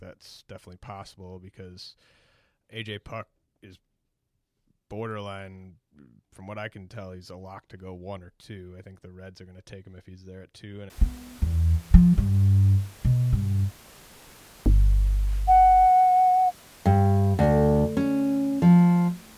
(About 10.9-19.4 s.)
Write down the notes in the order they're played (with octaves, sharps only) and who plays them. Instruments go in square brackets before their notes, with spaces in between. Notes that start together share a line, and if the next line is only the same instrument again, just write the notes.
[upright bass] B3
E2
F3
G2
B2
G2
[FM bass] G1
[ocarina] F#5
[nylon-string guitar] G2
D2
C#4
F3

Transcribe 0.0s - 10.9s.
that's definitely possible because AJ Puk is borderline. From what I can tell, he's a lock to go one or two. I think the Reds are going to take him if he's there at two, and